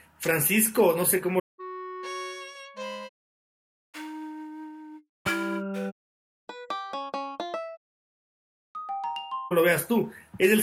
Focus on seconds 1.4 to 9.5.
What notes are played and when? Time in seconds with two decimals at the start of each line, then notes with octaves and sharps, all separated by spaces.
1.60 F#4
2.03 C#5 F7
2.77 G#3 C5 B5
3.95 D#4
5.26 G3 E4 F6
5.75 B4
6.49 B4
6.70 G4
6.93 C#4
7.14 C#4
7.40 F4
7.54 E5
8.75 D#6
8.89 G5
9.04 A#5
9.16 F7
9.31 C6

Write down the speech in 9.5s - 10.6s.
lo veas tú, es el